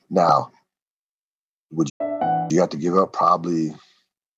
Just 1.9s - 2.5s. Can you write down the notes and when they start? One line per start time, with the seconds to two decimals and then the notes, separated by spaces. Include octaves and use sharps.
2.00 D4 E5
2.21 E3 F#5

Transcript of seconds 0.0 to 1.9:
now would